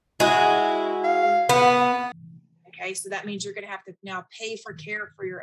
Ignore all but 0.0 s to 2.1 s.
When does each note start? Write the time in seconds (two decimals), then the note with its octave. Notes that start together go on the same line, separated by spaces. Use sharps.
0.20 G#3 E4 F#4
1.04 F5
1.49 B3 F#5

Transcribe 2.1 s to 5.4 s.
Okay, so that means you're going to have to now pay for care for your